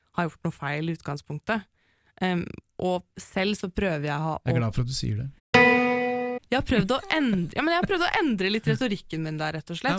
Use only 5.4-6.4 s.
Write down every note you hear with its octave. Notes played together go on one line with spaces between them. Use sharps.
B3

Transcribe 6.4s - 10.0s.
Jeg har prøvd å endre, ja, men jeg har prøvd å endre litt retorikken min der, rett og slett.